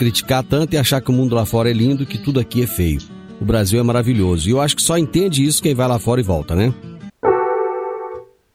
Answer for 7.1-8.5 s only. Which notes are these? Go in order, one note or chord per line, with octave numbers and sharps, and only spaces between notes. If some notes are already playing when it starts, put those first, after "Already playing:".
F#4 G4 A4 B4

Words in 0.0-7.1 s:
criticar tanto e achar que o mundo lá fora é lindo e que tudo aqui é feio. O Brasil é maravilhoso. E eu acho que só entende isso quem vai lá fora e volta, né?